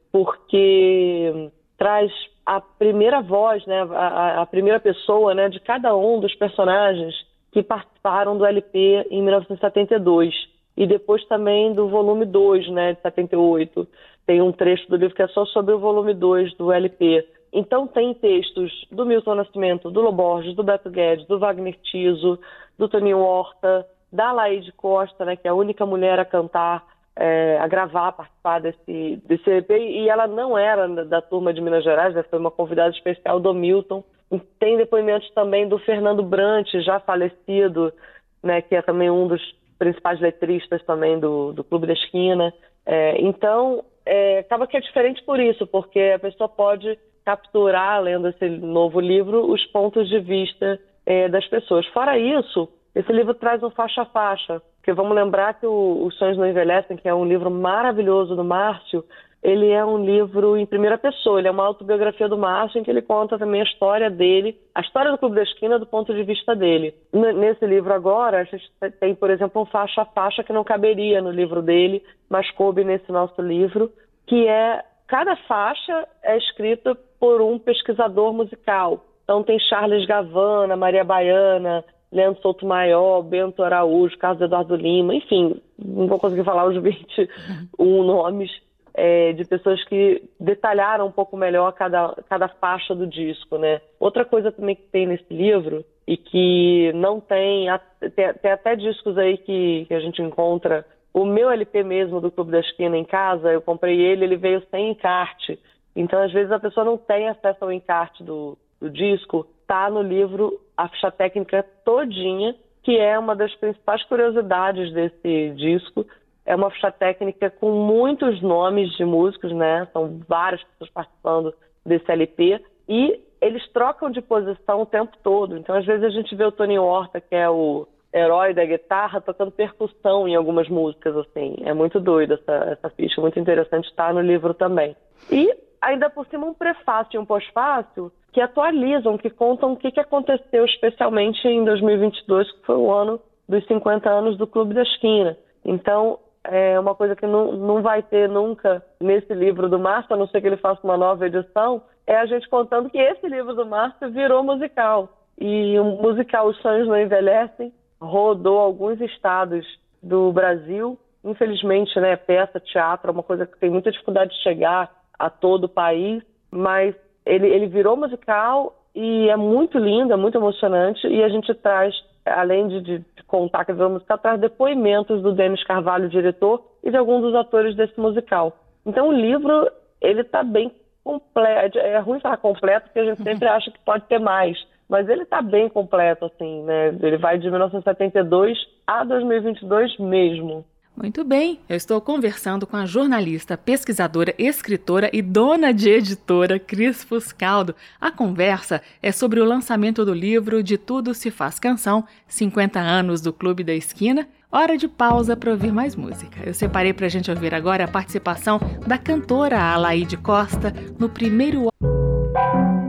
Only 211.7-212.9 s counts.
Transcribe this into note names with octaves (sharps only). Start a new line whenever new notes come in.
A#1 C#3 B4
C5 F#5 G5 B5
F#3 C4